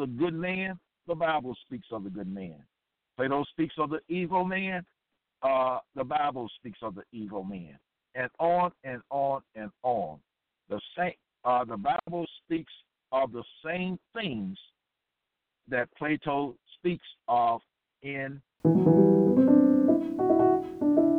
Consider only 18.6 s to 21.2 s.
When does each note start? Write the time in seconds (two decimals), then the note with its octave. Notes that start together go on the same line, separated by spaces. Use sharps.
18.65 E3
18.75 F#3
18.86 E3
18.96 G3
19.26 B3
19.37 C4
19.47 D4
19.88 E4
20.19 F#4
20.29 E4
20.39 F#4
20.81 D4
20.97 E4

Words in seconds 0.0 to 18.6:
the good man, the Bible speaks of the good man. Plato speaks of the evil man, uh, the Bible speaks of the evil man. And on and on and on. The same uh, the Bible speaks of the same things that Plato speaks of in